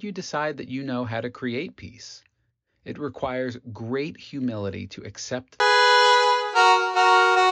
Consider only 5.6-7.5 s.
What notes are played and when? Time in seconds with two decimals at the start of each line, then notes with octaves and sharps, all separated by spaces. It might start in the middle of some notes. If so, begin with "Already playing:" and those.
Already playing: G#4 B4
6.55 F#4 A#4
6.96 F#4 A#4
7.36 F#4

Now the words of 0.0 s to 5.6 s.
you decide that you know how to create peace? It requires great humility to accept